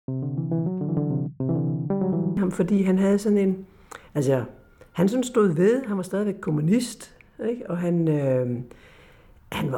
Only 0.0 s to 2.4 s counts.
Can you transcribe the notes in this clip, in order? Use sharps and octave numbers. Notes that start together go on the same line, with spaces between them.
C3
D3
E3
E3
F#3
D3
E3
D3
C3
C3
E3
D3
G3
F#3
E3